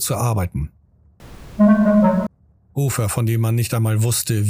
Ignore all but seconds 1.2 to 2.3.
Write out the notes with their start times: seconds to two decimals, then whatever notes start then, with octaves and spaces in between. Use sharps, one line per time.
1.59 G#3
1.66 A3
1.85 G#3
2.02 F#3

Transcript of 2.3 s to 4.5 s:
Hofer, von dem man nicht einmal wusste,